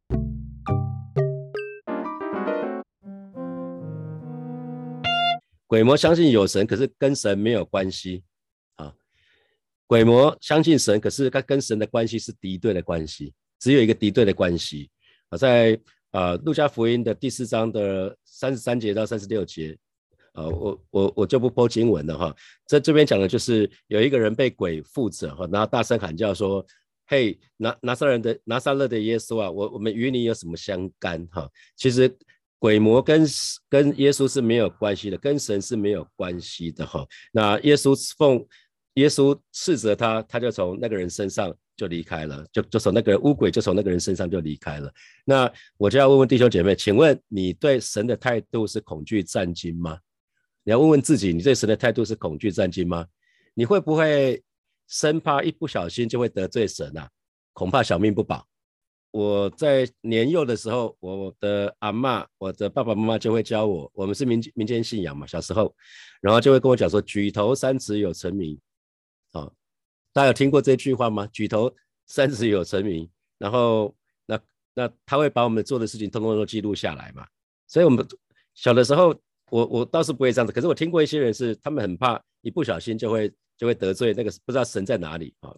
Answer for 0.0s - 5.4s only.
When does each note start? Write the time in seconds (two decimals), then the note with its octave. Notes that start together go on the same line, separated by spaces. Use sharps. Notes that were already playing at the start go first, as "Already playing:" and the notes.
0.10 B1 B2 D3 A3
0.66 G2 C3 G#3 G5 D6
1.16 C#3 G4 D#5
1.55 G#4 G6 E7
1.87 G3 A#3 C#4 D4 F4 D#5
2.02 D#4 D#5 B5 D6
2.21 D#4 E4 G4
2.33 G3 G#3 C4 F#4 G#4
2.46 D4 F4 F#4 A#4 B4 D#5
2.62 A3 C4 F#4 C#5
3.03 G3
3.35 F3 C4
3.78 A2 D#3
4.25 D#3 B3
5.05 F5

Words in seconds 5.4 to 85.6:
鬼魔相信有神，可是跟神没有关系啊。鬼魔相信神，可是他跟神的关系是敌对的关系，只有一个敌对的关系啊。在呃路加福音的第四章的三十三节到三十六节，呃，我我我就不播经文了哈。在这边讲的就是有一个人被鬼附着哈，然后大声喊叫说：“嘿，拿拿撒人的拿撒勒的耶稣啊，我我们与你有什么相干哈？”其实鬼魔跟跟耶稣是没有关系的，跟神是没有关系的哈。那耶稣奉耶稣斥责他，他就从那个人身上就离开了，就就从那个人乌鬼就从那个人身上就离开了。那我就要问问弟兄姐妹，请问你对神的态度是恐惧战惊吗？你要问问自己，你对神的态度是恐惧战惊吗？你会不会生怕一不小心就会得罪神啊？恐怕小命不保。我在年幼的时候，我的阿妈、我的爸爸妈妈就会教我，我们是民民间信仰嘛，小时候，然后就会跟我讲说，举头三尺有神明。啊，大家有听过这句话吗？举头三尺有神明，然后那那他会把我们做的事情通通都记录下来嘛。所以，我们小的时候，我我倒是不会这样子。可是我听过一些人是，他们很怕一不小心就会就会得罪那个不知道神在哪里啊。